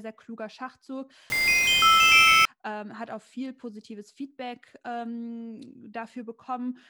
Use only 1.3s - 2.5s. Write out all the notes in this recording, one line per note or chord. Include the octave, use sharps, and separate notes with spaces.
C7
D#7
G7
E6
E7
D7
C#7